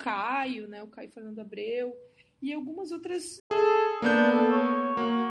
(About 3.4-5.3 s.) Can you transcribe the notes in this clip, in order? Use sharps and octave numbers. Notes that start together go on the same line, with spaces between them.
G#4 A4
A#3 B3 D4 G6
A4
C#5
A#3 F#4